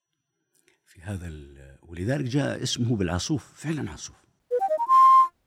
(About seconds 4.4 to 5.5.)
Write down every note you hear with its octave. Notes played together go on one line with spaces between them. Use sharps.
B4
G5
D#5
A#5
C6